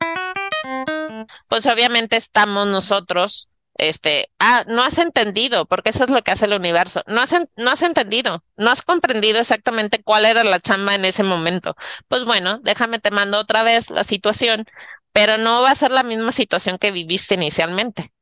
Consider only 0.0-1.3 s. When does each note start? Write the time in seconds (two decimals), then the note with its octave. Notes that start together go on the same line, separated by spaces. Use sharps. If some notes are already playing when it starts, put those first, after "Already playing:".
0.01 E4
0.16 F#4
0.36 G4
0.52 D#5
0.64 C4
0.88 D#4
1.09 A3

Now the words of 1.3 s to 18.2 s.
pues obviamente estamos nosotros este, ah, no has entendido, porque eso es lo que hace el universo. No has, no has entendido, no has comprendido exactamente cuál era la chamba en ese momento. Pues bueno, déjame te mando otra vez la situación, pero no va a ser la misma situación que viviste inicialmente.